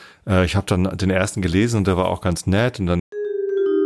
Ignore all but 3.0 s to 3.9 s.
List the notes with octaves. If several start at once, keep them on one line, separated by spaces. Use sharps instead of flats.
G#4
G4
G4
F4
D#4